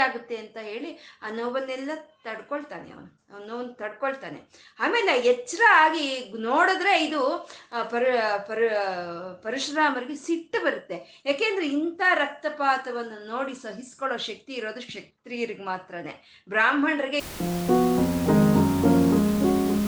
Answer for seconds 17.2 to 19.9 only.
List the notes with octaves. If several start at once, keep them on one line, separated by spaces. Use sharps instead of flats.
F3
B3 F#4
F2
D#3 G#3 D#4
F#2
F3 A#3 C#4
G#3
C#4 F#4
G#3